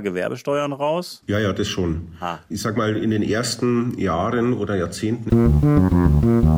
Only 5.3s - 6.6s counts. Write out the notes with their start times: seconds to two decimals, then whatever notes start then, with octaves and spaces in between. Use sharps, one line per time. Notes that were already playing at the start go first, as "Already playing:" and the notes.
5.32 A#2
5.46 D2
5.63 D3
5.77 F#2
5.91 F2
6.05 D2
6.23 A#2
6.43 D#2